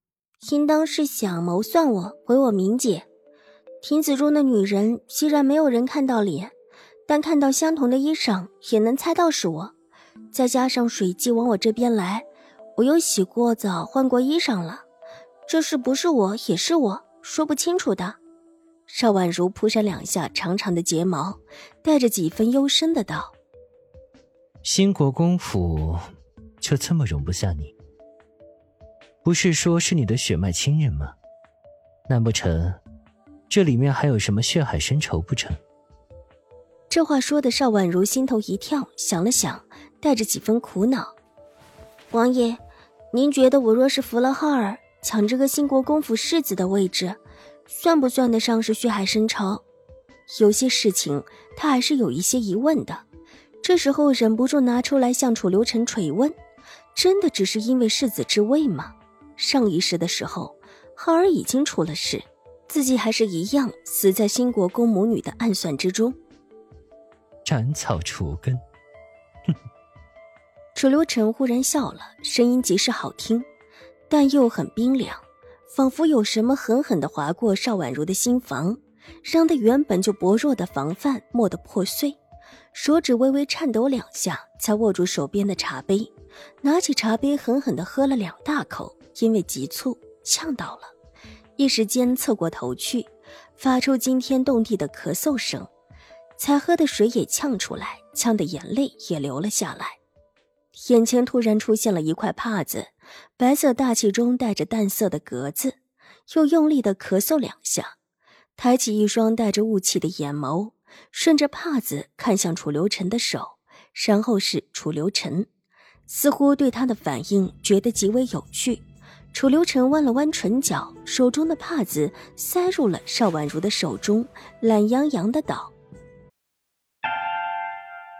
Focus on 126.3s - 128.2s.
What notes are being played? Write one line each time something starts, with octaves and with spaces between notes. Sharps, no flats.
F5 G5 A5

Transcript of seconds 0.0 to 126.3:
应当是想谋算我，毁我名节。亭子中的女人虽然没有人看到脸，但看到相同的衣裳，也能猜到是我。再加上水迹往我这边来，我又洗过澡、换过衣裳了，这是不是我也是我说不清楚的。邵婉如扑扇两下长长的睫毛，带着几分幽深的道。新国公府就这么容不下你？不是说是你的血脉亲人吗？难不成这里面还有什么血海深仇不成？这话说的邵婉如心头一跳，想了想，带着几分苦恼：“王爷，您觉得我若是服了浩儿，抢这个新国公府世子的位置，算不算得上是血海深仇？有些事情他还是有一些疑问的。”这时候忍不住拿出来向楚留臣垂问：“真的只是因为世子之位吗？上一世的时候，浩儿已经出了事，自己还是一样死在新国公母女的暗算之中。”斩草除根。哼！楚留臣忽然笑了，声音极是好听，但又很冰凉，仿佛有什么狠狠的划过邵婉如的心房，让她原本就薄弱的防范蓦地破碎。手指微微颤抖两下，才握住手边的茶杯，拿起茶杯狠狠地喝了两大口。因为急促呛到了，一时间侧过头去，发出惊天动地的咳嗽声，才喝的水也呛出来，呛的眼泪也流了下来。眼前突然出现了一块帕子，白色大气中带着淡色的格子，又用力的咳嗽两下，抬起一双带着雾气的眼眸。顺着帕子看向楚留臣的手，然后是楚留臣，似乎对他的反应觉得极为有趣。楚留臣弯了弯唇角，手中的帕子塞入了邵婉如的手中，懒洋洋的道